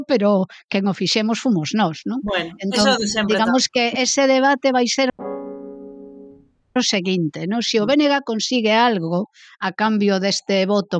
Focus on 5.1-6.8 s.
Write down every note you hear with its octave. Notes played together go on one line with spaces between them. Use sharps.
G3 B3 C#4 G#4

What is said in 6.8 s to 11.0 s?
o seguinte, non? Se o BNG consigue algo a cambio deste voto